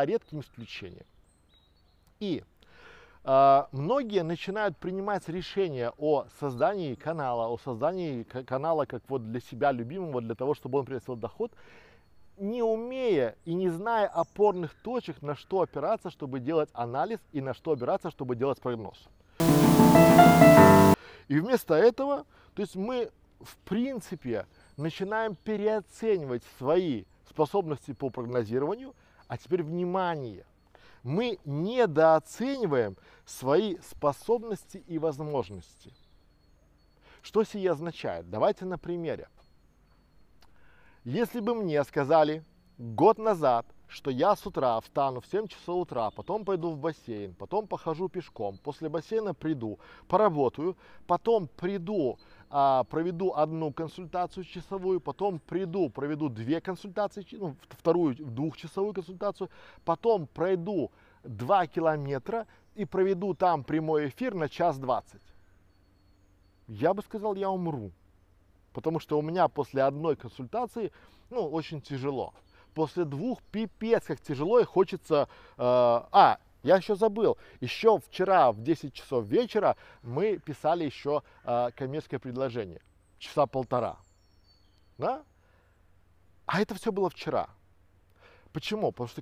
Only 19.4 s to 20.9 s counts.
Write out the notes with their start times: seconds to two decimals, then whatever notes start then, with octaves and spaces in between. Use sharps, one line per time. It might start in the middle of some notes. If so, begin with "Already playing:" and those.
Already playing: E3
19.48 D3
19.63 F2
19.79 F2
19.95 E3 E5
20.09 F2
20.18 F5
20.26 E3
20.41 D3 E5
20.57 G2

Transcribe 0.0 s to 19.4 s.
редким исключением. И э, многие начинают принимать решения о создании канала, о создании канала как вот для себя любимого, для того, чтобы он приносил доход, не умея и не зная опорных точек, на что опираться, чтобы делать анализ и на что опираться, чтобы делать прогноз.